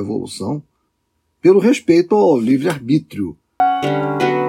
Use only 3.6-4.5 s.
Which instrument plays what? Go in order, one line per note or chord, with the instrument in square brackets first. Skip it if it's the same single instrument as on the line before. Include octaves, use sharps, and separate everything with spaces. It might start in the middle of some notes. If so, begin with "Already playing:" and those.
Already playing: [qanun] C#4 [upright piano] F#5
[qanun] D3 G3 C#4
F#3 B3 F#4 B4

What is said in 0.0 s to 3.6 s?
evolução, pelo respeito ao livre-arbítrio,